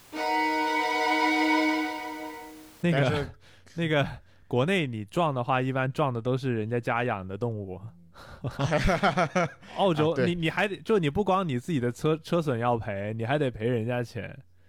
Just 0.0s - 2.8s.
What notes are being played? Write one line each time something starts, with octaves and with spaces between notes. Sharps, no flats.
D#4 A#4 B4 F#5 B5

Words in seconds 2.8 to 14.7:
那个那个国内你撞的话，一般撞的都是人家家养的动物。澳洲，啊你你还得就你不光你自己的车车损要赔，你还得赔人家钱。